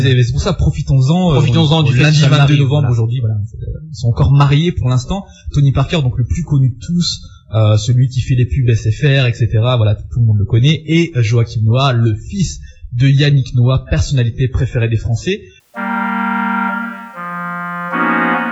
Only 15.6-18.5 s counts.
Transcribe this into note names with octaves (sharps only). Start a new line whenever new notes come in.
G3 A#3
F3
F3 A#3 B3 C#4 D#4 F#4